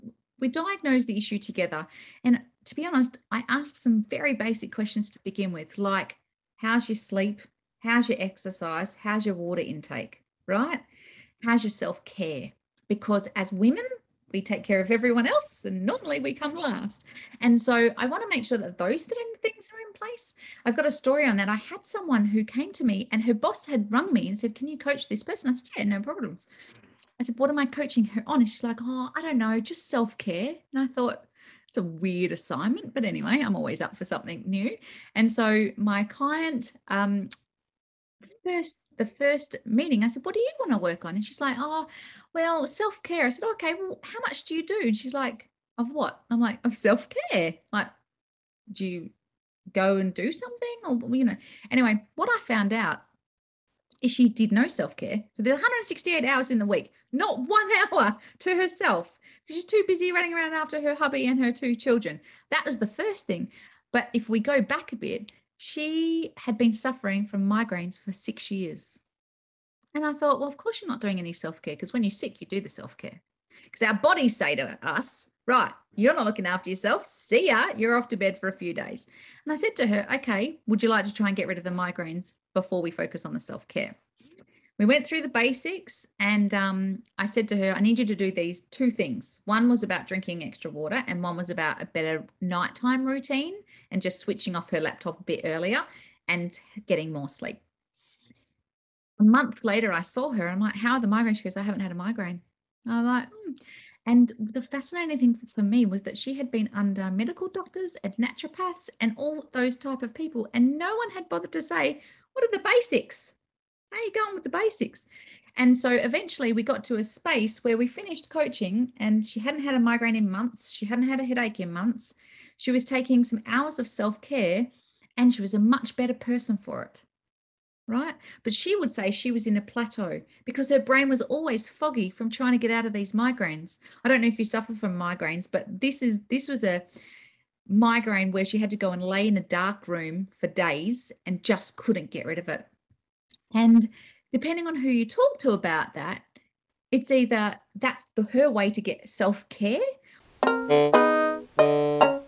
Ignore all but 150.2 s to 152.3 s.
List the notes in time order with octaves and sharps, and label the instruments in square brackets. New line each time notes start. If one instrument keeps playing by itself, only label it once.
[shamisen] C4 A#4
[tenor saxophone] D3
[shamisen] B3 G#4 B4 [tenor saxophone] D#4
[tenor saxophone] D3 [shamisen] D#5
[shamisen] C#4 C#5 A#5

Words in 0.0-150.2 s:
we diagnose the issue together. And to be honest, I ask some very basic questions to begin with, like how's your sleep? How's your exercise? How's your water intake? Right? How's your self care? because as women, we take care of everyone else and normally we come last. And so I want to make sure that those things are in place. I've got a story on that. I had someone who came to me and her boss had rung me and said, Can you coach this person? I said, Yeah, no problems. I said, What am I coaching her on? And she's like, Oh, I don't know, just self care. And I thought, it's a weird assignment, but anyway, I'm always up for something new. And so my client, um, first the first meeting, I said, What do you want to work on? And she's like, Oh, well, self care. I said, Okay, well, how much do you do? And she's like, Of what? I'm like, Of self care. Like, do you go and do something? Or, you know, anyway, what I found out is she did no self care. So there's 168 hours in the week, not one hour to herself because she's too busy running around after her hubby and her two children. That was the first thing. But if we go back a bit, she had been suffering from migraines for six years. And I thought, well, of course you're not doing any self care because when you're sick, you do the self care. Because our bodies say to us, right, you're not looking after yourself. See ya. You're off to bed for a few days. And I said to her, okay, would you like to try and get rid of the migraines before we focus on the self care? We went through the basics and um, i said to her i need you to do these two things one was about drinking extra water and one was about a better nighttime routine and just switching off her laptop a bit earlier and getting more sleep a month later i saw her and i'm like how are the migraines she goes i haven't had a migraine i'm like hmm. And the fascinating thing for me was that she had been under medical doctors and naturopaths and all those type of people, and no one had bothered to say, "What are the basics? How are you going with the basics?" And so eventually we got to a space where we finished coaching, and she hadn't had a migraine in months. She hadn't had a headache in months. She was taking some hours of self care, and she was a much better person for it right? But she would say she was in a plateau because her brain was always foggy from trying to get out of these migraines. I don't know if you suffer from migraines, but this is this was a migraine where she had to go and lay in a dark room for days and just couldn't get rid of it. And depending on who you talk to about that, it's either that's the, her way to get self-care